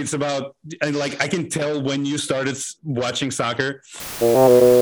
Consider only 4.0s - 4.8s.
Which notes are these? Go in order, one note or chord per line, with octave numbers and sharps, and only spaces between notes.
A#2
C3
B2
B2